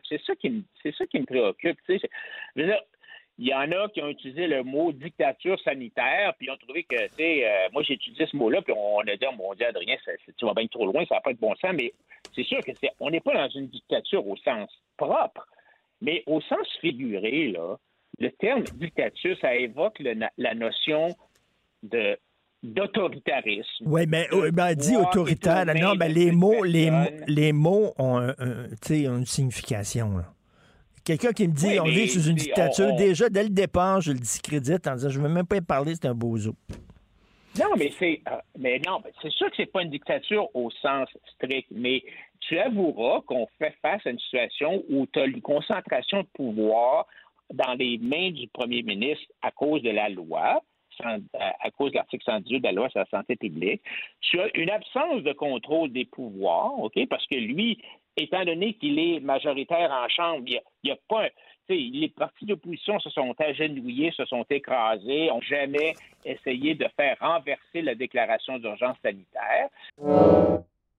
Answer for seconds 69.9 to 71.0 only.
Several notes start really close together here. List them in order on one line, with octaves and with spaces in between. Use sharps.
D3 F#3 G#2 E3 F2